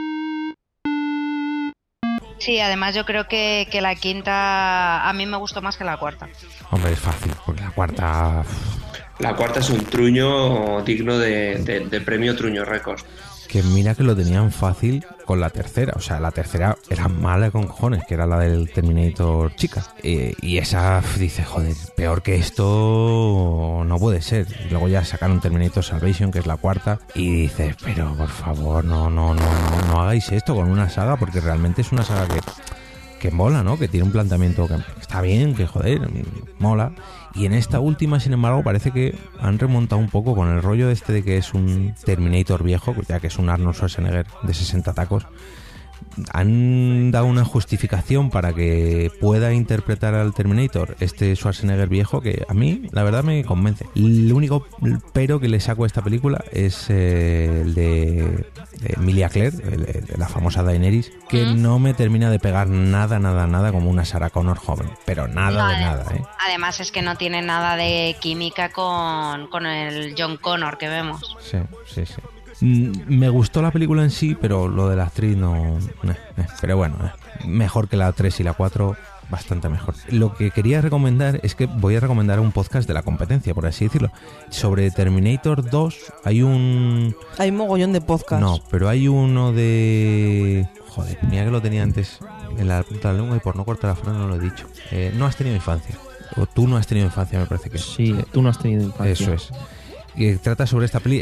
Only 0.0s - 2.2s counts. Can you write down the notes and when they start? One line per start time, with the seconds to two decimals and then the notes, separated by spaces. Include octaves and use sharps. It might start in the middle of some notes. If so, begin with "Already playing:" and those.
Already playing: D#4
0.85 D4
2.03 A#3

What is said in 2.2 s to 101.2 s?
Sí, además yo creo que, que la quinta a mí me gustó más que la cuarta. Hombre, es fácil, porque la cuarta... La cuarta es un truño digno de, de- de premio Truño Records. Que mira que lo tenían fácil con la tercera. O sea, la tercera era mala con cojones, que era la del Terminator chica. Y esa dice, joder, peor que esto no puede ser. Luego ya sacaron Terminator Salvation, que es la cuarta. Y dices, pero por favor, no, no, no, no, no hagáis esto con una saga, porque realmente es una saga que que mola, ¿no? Que tiene un planteamiento que está bien, que joder, mola. Y en esta última, sin embargo, parece que han remontado un poco con el rollo este de que es un Terminator viejo, ya que es un Arnold Schwarzenegger de 60 tacos. Han dado una justificación para que pueda interpretar al Terminator este Schwarzenegger viejo que a mí, la verdad, me convence. El único pero que le saco a esta película es eh, el de, de Emilia el de la famosa Daenerys, que Mm. no me termina de pegar nada, nada, nada como una Sarah Connor joven. Pero nada de nada, ¿eh? Además es que no tiene nada de química con, con el John Connor que vemos. Sí, sí, sí. Mm, Me gustó la película en sí, pero lo de la actriz no... eh, eh, Pero bueno, eh, mejor que la 3 y la 4, bastante mejor. Lo que quería recomendar es que voy a recomendar un podcast de la competencia, por así decirlo. Sobre Terminator 2 hay un... Hay mogollón de podcasts. No, pero hay uno de... Joder, mira que lo tenía antes en la punta de la lengua y por no cortar la frase no lo he dicho. Eh, no has tenido infancia. O tú no has tenido infancia, me parece que es. Sí, tú no has tenido infancia. eso es. Que trata sobre esta peli.